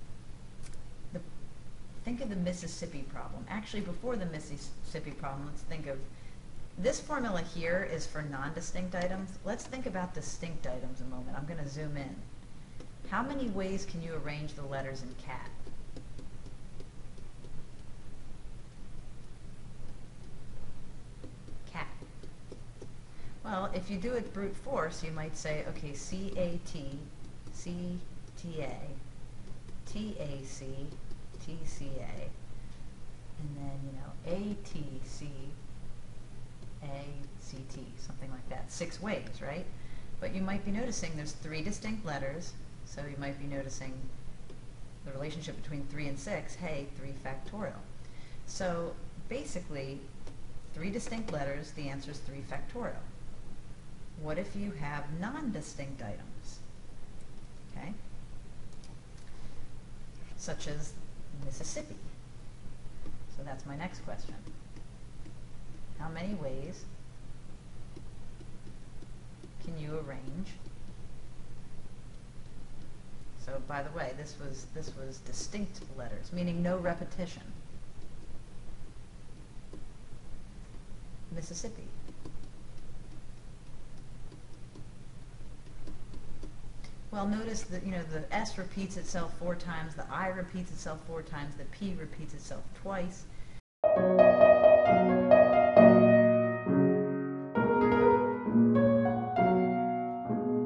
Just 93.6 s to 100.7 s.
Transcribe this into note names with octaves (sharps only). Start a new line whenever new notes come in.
D#5
B2 F#3 C#5
D#5
D#5
D#5
B2 F#3 F5
C#5
D#5
F5
A#2 F#3 D#5
C#3 F#3
B2 G#3 A#4
G#4
A#4
B4
A#2 G#3
C#5
F#5
B2 F#3 F5
B2 G#3